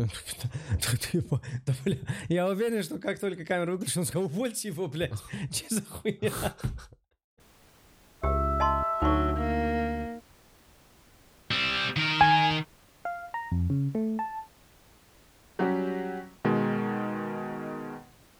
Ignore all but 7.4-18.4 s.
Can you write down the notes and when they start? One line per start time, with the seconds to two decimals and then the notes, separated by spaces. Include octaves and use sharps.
8.24 C#2 G4 E5
8.60 D#5 A5 C6
9.02 D2 F#3 D#4 C#6
9.38 A#3
11.51 G3 C4
11.96 D#3 A#4
12.21 G#5
13.05 F5
13.34 A#5
13.52 F2
13.70 C#3
13.95 A3
14.19 A5
15.59 F#3 G3 C#4 F#4 G4
16.45 B2 D#3 G#3